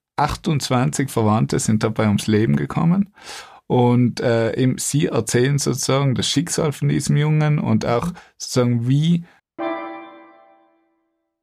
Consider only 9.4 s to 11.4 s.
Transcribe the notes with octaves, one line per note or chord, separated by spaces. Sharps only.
E4 D5 G5 C6 D6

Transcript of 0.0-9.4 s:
28 Verwandte sind dabei ums Leben gekommen. Und äh, eben sie erzählen sozusagen das Schicksal von diesem Jungen und auch sozusagen wie